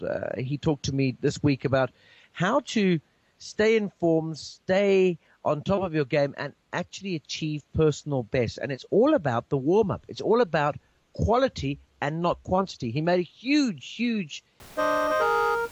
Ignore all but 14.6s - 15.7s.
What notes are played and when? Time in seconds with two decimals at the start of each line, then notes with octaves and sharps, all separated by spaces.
14.77 D4 C5 D#5
15.11 C5
15.20 G#4 A#4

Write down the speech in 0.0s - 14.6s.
Uh, he talked to me this week about how to stay informed, stay on top of your game, and actually achieve personal best. And it's all about the warm up. It's all about quality and not quantity. He made a huge, huge